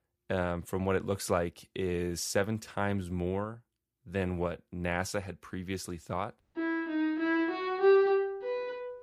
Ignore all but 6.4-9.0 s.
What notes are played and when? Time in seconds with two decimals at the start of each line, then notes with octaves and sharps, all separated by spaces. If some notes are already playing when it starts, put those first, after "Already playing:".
6.57 E4
6.88 D#4
7.19 E4
7.50 F#4
7.81 G4
8.43 B4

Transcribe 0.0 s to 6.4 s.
um, from what it looks like, is seven times more than what NASA had previously thought.